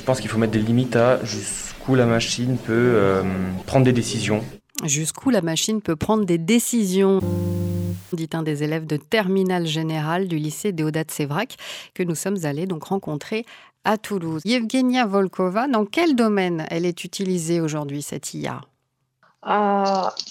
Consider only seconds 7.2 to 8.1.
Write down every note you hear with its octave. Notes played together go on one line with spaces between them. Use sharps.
G2 F3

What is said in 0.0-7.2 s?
pense qu'il faut mettre des limites à juste jusqu'où la machine peut euh, prendre des décisions. Jusqu'où la machine peut prendre des décisions,